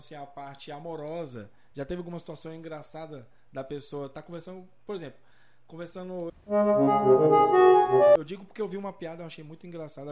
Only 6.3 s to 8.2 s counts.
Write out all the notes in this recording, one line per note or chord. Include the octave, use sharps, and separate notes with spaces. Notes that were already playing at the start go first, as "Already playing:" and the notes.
G#3
G#3
C#3
G#4
C3
D#3
G#4
F#4
G#5
C3
D5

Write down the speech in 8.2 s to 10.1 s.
eu digo porque eu vi uma piada, eu achei muito engraçada,